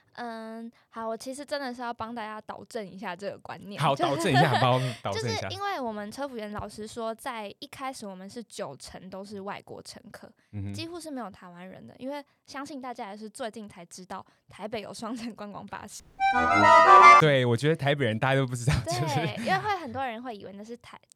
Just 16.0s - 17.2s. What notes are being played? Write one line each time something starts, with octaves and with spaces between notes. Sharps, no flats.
G5
E2 B3 B4
G#2 F5 E6
D#5 E5 A#5 B5
F#4 G4 B4 C5 D5
D5 F5 A5 C6 D6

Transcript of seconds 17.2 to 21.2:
对，我觉得台北人大家都不知道。对，就是、因为会很多人会以为那是台